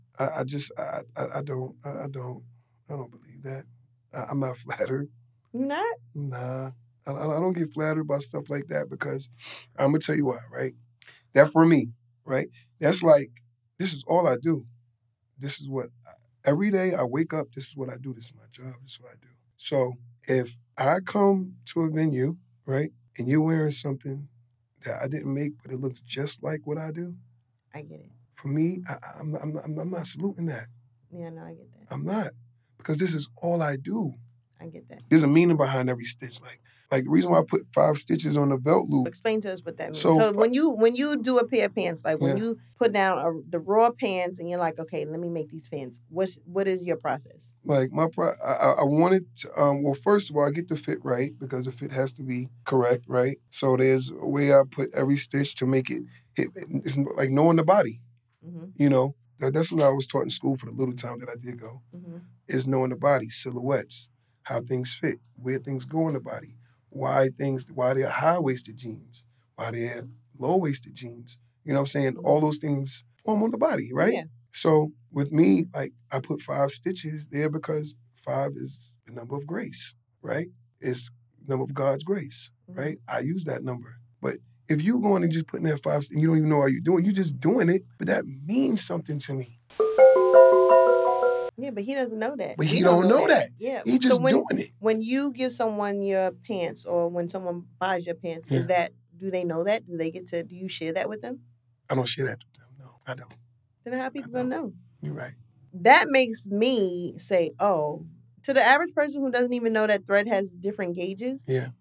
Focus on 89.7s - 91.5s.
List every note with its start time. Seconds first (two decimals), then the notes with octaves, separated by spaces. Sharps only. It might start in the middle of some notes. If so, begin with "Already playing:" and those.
89.80 A4
89.98 C5 G5
90.16 F#4
90.34 C5 E5 B5
90.52 F#4
90.69 C5 E5 B5
90.87 B4
91.05 F#5 B5
91.23 B4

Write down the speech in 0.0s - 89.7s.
I, I just I, I I don't I, I don't I don't believe that. I, I'm not flattered. Not? Nah, I, I I don't get flattered by stuff like that because I'm gonna tell you why, right? That for me, right? That's like this is all I do. This is what every day I wake up. This is what I do. This is my job. This is what I do. So if I come to a venue, right, and you're wearing something that I didn't make, but it looks just like what I do, I get it. for me, I, I- I'm, I'm, I'm not saluting that. Yeah. No, I get that. I'm not because this is all I do. I get that. There's a meaning behind every stitch. Like, like the reason why I put five stitches on the belt loop. Explain to us what that means. So- So, when you when you do a pair of pants, like when Yeah. you put down a, the raw pants and you're like, okay, let me make these pants. What's what is your process? Like my, pro- I, I wanted. To, um, well, first of all, I get the fit right because the fit has to be correct, right? So there's a way I put every stitch to make it hit. It's like knowing the body. hmm You know, that, that's what I was taught in school for the little time that I did go. hmm Is knowing the body, silhouettes, how things fit, where things go in the body, why things, why they're high waisted jeans, why they're low waisted jeans. You know what I'm saying? All those things form on the body, right? Yeah. So with me, like I put five stitches there because five is the number of grace, right? It's the number of God's grace, Mhm. right? I use that number. But if you going and just putting that five and you don't even know how you're doing, you're just doing it, but that means something to me.